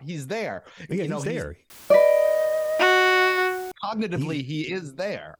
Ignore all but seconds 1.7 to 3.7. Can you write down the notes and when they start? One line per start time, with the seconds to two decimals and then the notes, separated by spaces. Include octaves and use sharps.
1.90 B4 D5 D#5
2.80 F#4